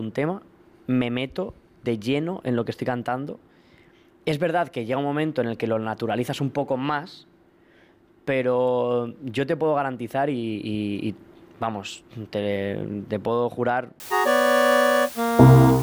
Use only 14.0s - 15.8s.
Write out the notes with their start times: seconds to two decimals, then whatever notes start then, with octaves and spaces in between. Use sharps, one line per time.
14.11 F#4 G#4 A#5
14.25 B3 C#5 D5
15.17 A#3
15.39 C2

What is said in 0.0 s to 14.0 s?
un tema, me meto de lleno en lo que estoy cantando. Es verdad que llega un momento en el que lo naturalizas un poco más, pero yo te puedo garantizar y, vamos, te, te puedo jurar